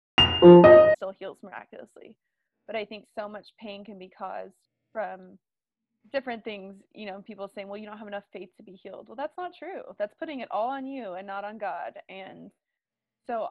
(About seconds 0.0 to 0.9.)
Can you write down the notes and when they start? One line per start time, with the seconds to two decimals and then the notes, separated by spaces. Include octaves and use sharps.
0.18 F7
0.42 F3
0.64 D#5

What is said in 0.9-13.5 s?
still heals miraculously. But I think so much pain can be caused from different things, you know, people saying, well, you don't have enough faith to be healed. Well, that's not true. That's putting it all on you and not on God. And so